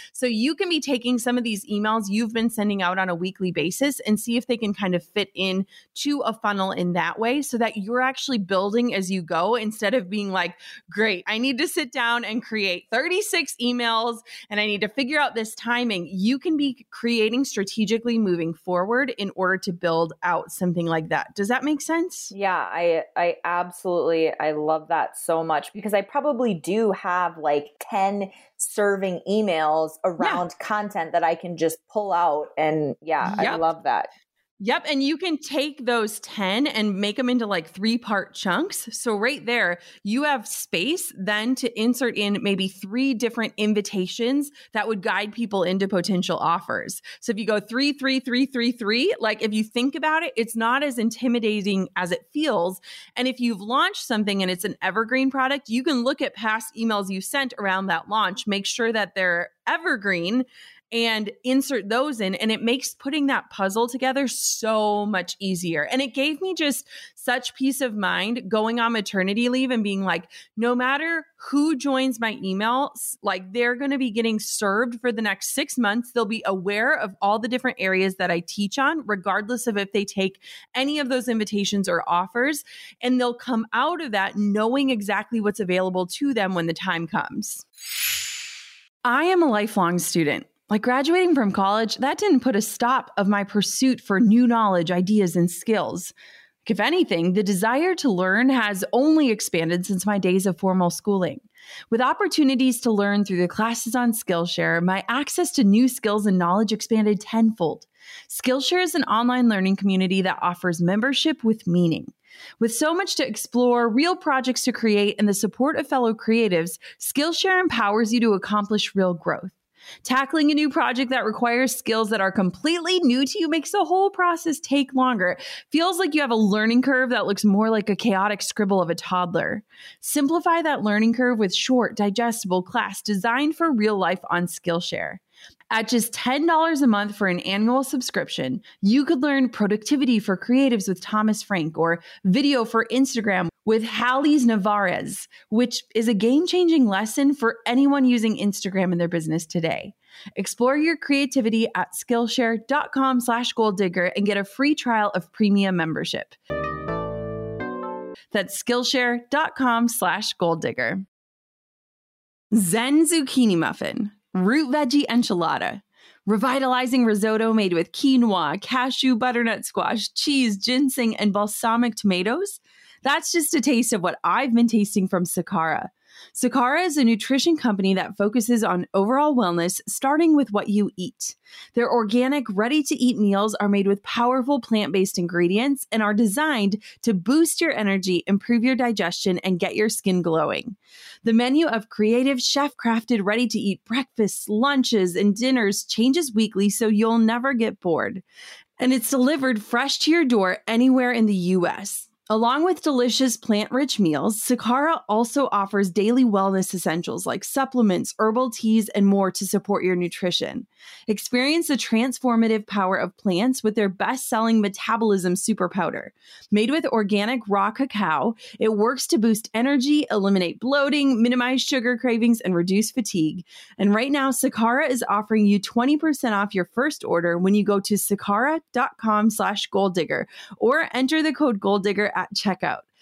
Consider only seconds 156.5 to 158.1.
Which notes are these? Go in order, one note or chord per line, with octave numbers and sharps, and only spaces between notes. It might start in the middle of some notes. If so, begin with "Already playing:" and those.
Already playing: D2 C3 D#3 D5 D#5
D#5
A1 A2 E3 A3 D5
B2 F#3 B3 D4 C5
A4